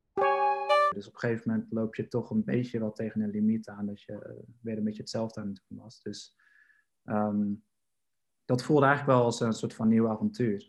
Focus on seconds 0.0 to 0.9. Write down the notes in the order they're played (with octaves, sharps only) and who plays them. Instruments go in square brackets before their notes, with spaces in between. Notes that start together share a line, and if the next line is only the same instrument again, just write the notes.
[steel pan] G4 C#5 [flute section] G#5
[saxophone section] D5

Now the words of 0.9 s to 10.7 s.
Dus op een gegeven moment loop je toch een beetje wel tegen een limiet aan dat je eh, weer een beetje hetzelfde aan het doen was. Dus ehm, dat voelde eigenlijk wel als een soort van nieuw avontuur.